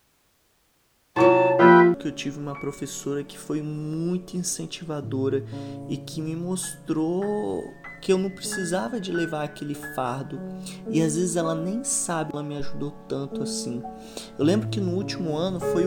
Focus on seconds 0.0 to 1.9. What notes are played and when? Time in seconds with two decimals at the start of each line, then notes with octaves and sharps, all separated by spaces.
1.16 C3 F#3 C#4 E4 F4 A5
1.59 F3 A#3 F4 G4 B4 E5 G5